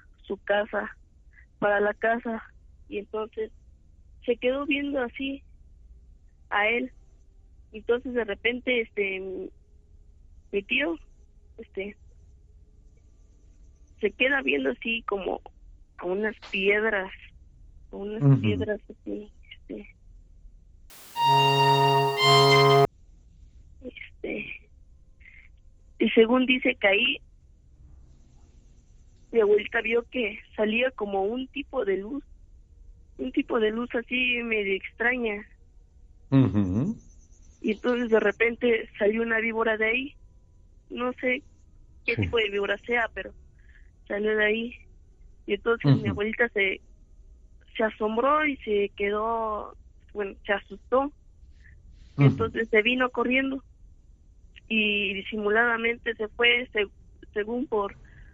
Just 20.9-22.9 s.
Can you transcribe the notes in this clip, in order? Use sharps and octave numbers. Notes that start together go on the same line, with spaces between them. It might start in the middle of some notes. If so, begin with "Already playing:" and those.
C#3 A#5
C#3 C6